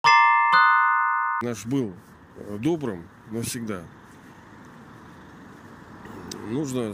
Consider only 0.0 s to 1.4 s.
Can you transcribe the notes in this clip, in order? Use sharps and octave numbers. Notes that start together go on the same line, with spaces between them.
A#5 C6 D6 A6 C7 E7
C6 D#6 F#6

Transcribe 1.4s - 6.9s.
наш был э, добрым навсегда, нужно